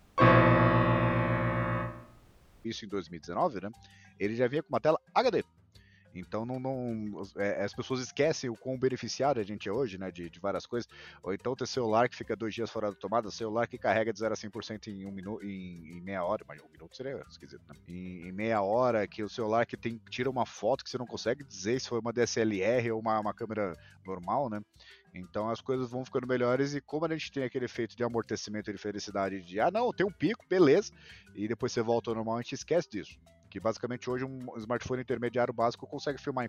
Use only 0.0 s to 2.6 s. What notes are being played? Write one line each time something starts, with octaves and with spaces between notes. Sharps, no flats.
A#1 B2 E4 C5 C#6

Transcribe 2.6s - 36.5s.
isso em 2019, né? Ele já vinha com uma tela HD. Então não, não é, as pessoas esquecem o quão beneficiário a gente é hoje, né? De, de, várias coisas. Ou então ter celular que fica dois dias fora da tomada, celular que carrega de 0 a 100% em, um minuto, em, em, meia hora, mas um minuto seria esquisito, né? Em, em, meia hora, que o celular que tem, tira uma foto que você não consegue dizer se foi uma DSLR ou uma, uma câmera normal, né? Então as coisas vão ficando melhores e como a gente tem aquele efeito de amortecimento e de felicidade de ah não, tem um pico, beleza, e depois você volta ao normal, a gente esquece disso. Que basicamente hoje um smartphone intermediário básico consegue filmar em